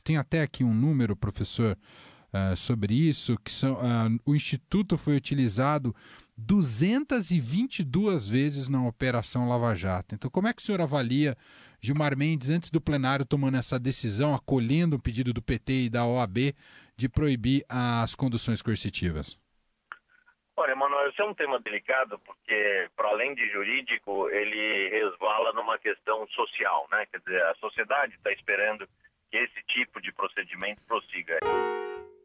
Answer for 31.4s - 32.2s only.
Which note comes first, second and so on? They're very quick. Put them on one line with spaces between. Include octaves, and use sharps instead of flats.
G#4 A#4 F#5 F#4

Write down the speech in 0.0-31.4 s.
Tem até aqui um número, professor, uh, sobre isso, que são, uh, o Instituto foi utilizado 222 vezes na Operação Lava Jato. Então, como é que o senhor avalia Gilmar Mendes, antes do plenário, tomando essa decisão, acolhendo o pedido do PT e da OAB de proibir as conduções coercitivas? Olha, Manuel, esse é um tema delicado porque, para além de jurídico, ele resvala numa questão social, né? Quer dizer, a sociedade está esperando que esse tipo de procedimento prossiga.